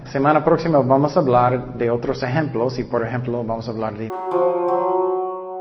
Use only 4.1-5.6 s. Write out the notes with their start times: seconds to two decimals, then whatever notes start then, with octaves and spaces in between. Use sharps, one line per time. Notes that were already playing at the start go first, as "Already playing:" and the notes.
Already playing: F#3
4.31 F3
4.68 F#3